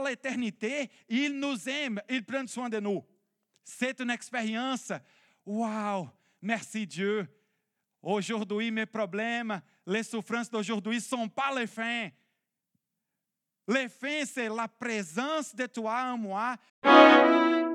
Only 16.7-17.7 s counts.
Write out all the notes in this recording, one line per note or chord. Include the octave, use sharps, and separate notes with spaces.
B3 C#4 D#4 F4 D#5
E4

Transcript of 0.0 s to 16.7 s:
l'éternité, il nous aime, il prend soin de nous. C'est une expérience. Waouh! Merci Dieu. Aujourd'hui, mes problèmes, les souffrances d'aujourd'hui sont pas les fins. Les fins, c'est la présence de toi en moi